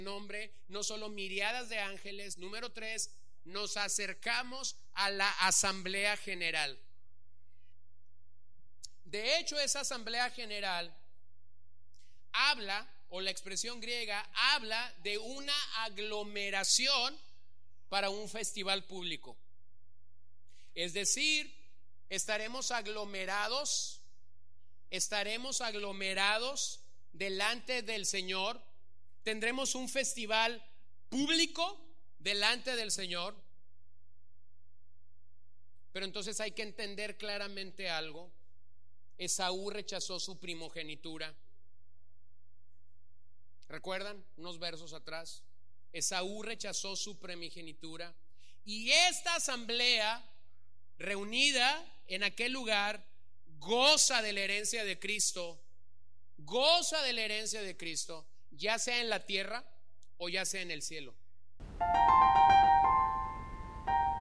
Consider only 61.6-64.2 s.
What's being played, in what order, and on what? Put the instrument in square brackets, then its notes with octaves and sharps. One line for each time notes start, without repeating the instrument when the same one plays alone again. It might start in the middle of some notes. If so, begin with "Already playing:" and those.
[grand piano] F5 A5
G5 A#5
A5 C6
G5 A#5
G5 A#5
G5 A#5
G5 A#5
A5 C6
G5 A#5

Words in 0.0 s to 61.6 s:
nombre, no solo miriadas de ángeles. Número tres, nos acercamos a la asamblea general. De hecho, esa asamblea general habla, o la expresión griega, habla de una aglomeración para un festival público. Es decir, estaremos aglomerados, estaremos aglomerados delante del Señor, tendremos un festival público delante del Señor. Pero entonces hay que entender claramente algo. Esaú rechazó su primogenitura. ¿Recuerdan unos versos atrás? Esaú rechazó su primogenitura. Y esta asamblea reunida en aquel lugar goza de la herencia de Cristo, goza de la herencia de Cristo, ya sea en la tierra o ya sea en el cielo.